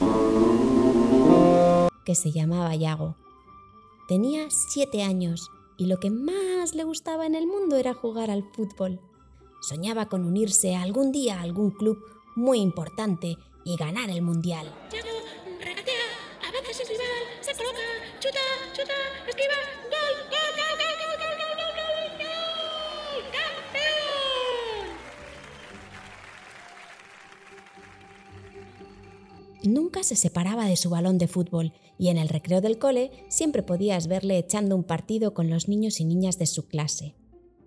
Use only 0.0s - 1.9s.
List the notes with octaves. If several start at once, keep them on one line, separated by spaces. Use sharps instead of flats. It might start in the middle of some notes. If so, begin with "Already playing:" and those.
F#2
A2
A2
A#2
C3
A#2
C3
A#2
C3
D#3
F3